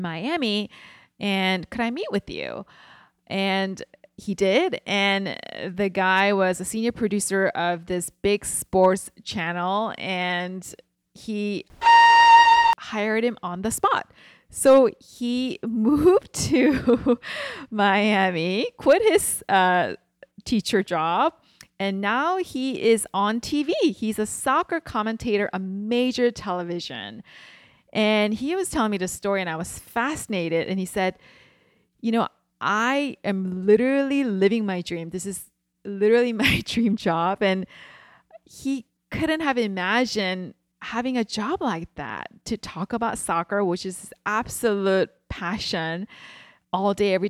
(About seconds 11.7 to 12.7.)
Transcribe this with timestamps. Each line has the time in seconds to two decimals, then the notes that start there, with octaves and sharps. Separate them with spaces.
11.83 A#5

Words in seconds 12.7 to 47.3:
hired him on the spot. So he moved to Miami, quit his uh, teacher job, and now he is on TV. He's a soccer commentator on major television. And he was telling me the story, and I was fascinated. And he said, You know, I am literally living my dream. This is literally my dream job. And he couldn't have imagined having a job like that to talk about soccer, which is his absolute passion all day, every